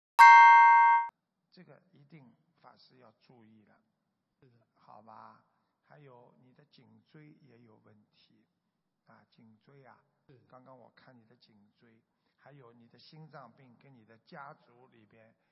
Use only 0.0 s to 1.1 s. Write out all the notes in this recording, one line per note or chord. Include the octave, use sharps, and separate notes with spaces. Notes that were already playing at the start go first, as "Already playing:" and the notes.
A#5 C#6 G6 C7